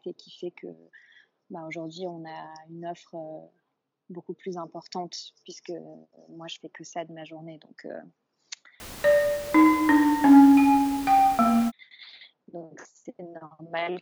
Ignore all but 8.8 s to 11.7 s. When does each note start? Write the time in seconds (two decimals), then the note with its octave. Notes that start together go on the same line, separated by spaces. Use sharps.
9.04 D5
9.54 D#4
9.89 D4
10.24 C#4
10.57 G#5
11.07 G5
11.39 A#3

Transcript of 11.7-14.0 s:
donc c'est normal